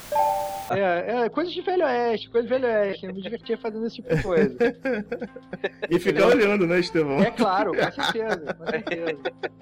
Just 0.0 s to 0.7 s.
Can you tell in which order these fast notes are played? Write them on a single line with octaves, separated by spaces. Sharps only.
D5 A5 G5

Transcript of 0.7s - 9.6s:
É, é, coisas de velho oeste, coisas de velho oeste. Eu me divertia fazendo esse tipo de coisa. E ficar olhando, né, Estevão? É claro, com certeza, com certeza.